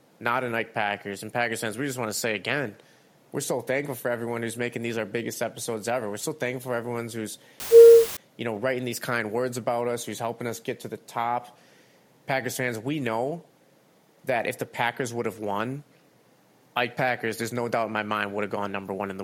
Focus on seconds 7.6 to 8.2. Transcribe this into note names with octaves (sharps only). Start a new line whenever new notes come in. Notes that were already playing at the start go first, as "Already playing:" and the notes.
A#4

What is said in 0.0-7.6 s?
Not in Ike Packers. And Packers fans, we just want to say again, we're so thankful for everyone who's making these our biggest episodes ever. We're so thankful for everyone who's,